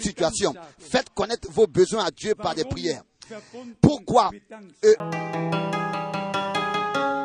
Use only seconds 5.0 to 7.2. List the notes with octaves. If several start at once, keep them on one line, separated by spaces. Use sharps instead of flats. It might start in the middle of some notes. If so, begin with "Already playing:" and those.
Already playing: E3 G#3
G4
E3
G3
G#4
G3
G3
G3
G#4
G#4
C#4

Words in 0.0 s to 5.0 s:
situation. Faites connaître vos besoins à Dieu par des prières. Pourquoi euh,